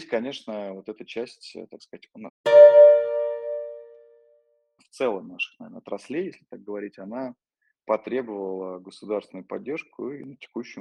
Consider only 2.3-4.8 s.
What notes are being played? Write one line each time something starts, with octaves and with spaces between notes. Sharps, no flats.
A#4 D5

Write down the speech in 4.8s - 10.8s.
в целом наших, наверное, отраслей, если так говорить, она потребовала государственную поддержку, и на текущий